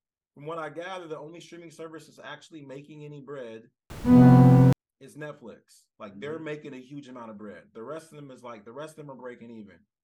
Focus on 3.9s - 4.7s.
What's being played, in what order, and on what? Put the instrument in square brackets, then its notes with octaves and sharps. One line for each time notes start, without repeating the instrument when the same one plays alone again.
[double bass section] F2 C3 B3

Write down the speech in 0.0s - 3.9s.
from what i gather the only streaming service that's actually making any bread